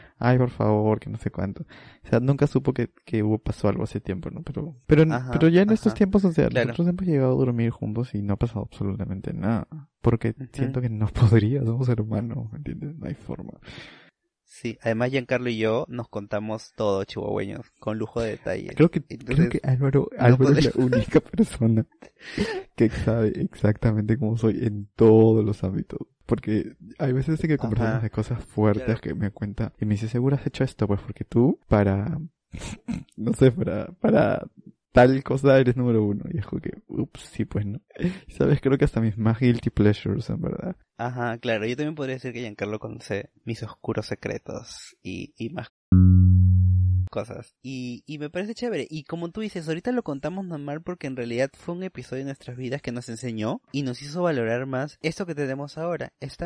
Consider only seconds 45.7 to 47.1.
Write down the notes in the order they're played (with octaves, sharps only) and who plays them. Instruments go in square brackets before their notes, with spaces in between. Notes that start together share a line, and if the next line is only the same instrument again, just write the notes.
[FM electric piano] F#2